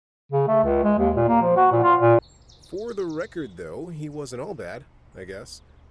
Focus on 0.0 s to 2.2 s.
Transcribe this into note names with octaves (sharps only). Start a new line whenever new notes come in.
C#3
A3
C#2
G#3
D#2
A#2
A#3
F3
F#4
A#2
F4
A#2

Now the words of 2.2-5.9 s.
For the record, though, he wasn't all bad, I guess.